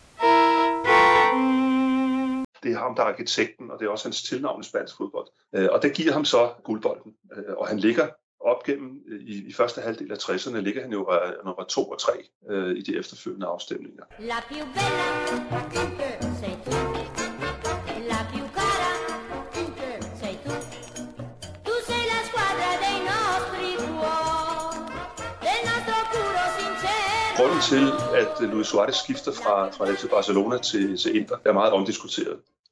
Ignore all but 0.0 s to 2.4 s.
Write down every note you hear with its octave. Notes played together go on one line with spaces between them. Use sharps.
E4 A#4 E5
F4 A4 B4 G5 A#5 C#6
C4